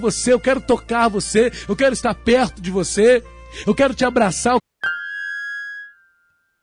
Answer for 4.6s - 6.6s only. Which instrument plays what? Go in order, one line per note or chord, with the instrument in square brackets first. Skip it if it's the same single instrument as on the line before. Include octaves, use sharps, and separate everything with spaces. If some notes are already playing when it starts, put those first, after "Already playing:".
[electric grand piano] F6 G6 [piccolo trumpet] G#6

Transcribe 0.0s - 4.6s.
você, eu quero tocar você, eu quero estar perto de você. Eu quero te abraçar, eu